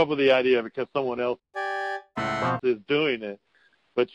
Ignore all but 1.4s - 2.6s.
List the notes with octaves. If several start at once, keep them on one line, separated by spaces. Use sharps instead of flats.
G4 D5 G#5
C#2 A2 E5 F#5 C6
B2 F3 C4 C5 F5 C#6